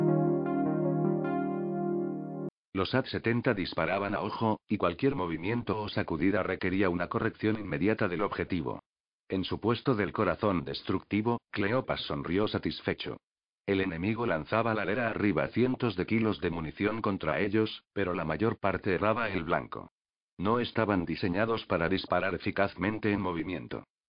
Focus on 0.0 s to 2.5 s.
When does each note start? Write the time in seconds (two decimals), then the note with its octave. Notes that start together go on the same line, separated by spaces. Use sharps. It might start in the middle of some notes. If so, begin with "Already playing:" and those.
Already playing: D#3 G3 F4
0.08 C#4
0.27 G3
0.46 F4
0.66 D#3
0.85 C#4
1.04 G3
1.24 F4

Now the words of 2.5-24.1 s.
Los AT-70 disparaban a ojo, y cualquier movimiento o sacudida requería una corrección inmediata del objetivo. En su puesto del corazón destructivo, Cleopas sonrió satisfecho. El enemigo lanzaba ladera arriba cientos de kilos de munición contra ellos, pero la mayor parte erraba el blanco. No estaban diseñados para disparar eficazmente en movimiento.